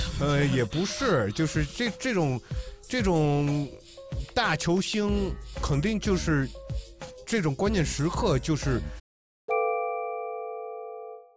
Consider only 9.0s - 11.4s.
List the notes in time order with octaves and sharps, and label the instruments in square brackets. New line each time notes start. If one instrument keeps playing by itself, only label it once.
[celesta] A4 B4 F5 G5 D6 D7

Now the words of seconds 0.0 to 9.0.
呃，也不是，就是这这种这种大球星，肯定就是这种关键时刻，就是